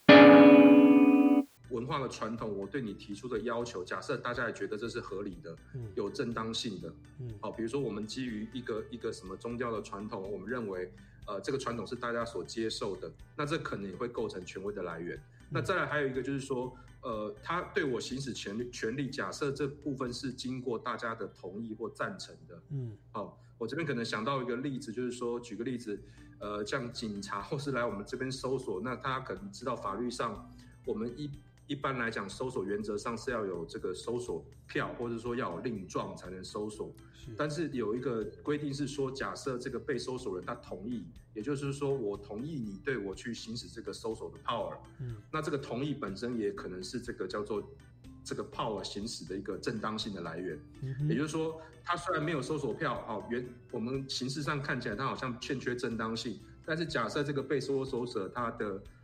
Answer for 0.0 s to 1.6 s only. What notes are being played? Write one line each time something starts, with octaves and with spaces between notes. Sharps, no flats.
B3 C#4 D4 G#4 D5 G#5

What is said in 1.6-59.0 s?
文化的传统，我对你提出的要求，假设大家也觉得这是合理的，嗯，有正当性的，嗯，好，比如说我们基于一个一个什么宗教的传统，我们认为，呃，这个传统是大家所接受的，那这可能也会构成权威的来源。那再来还有一个就是说，呃，他对我行使权利权利，假设这部分是经过大家的同意或赞成的，嗯，好，我这边可能想到一个例子，就是说，举个例子，呃，像警察或是来我们这边搜索，那他可能知道法律上我们一。一般来讲，搜索原则上是要有这个搜索票，或者说要有令状才能搜索。是，但是有一个规定是说，假设这个被搜索人他同意，也就是说我同意你对我去行使这个搜索的 power。嗯，那这个同意本身也可能是这个叫做 这个 power 行使的一个正当性的来源。嗯，也就是说，他虽然没有搜索票，哦，原我们形式上看起来他好像欠缺正当性，但是假设这个被搜索者他的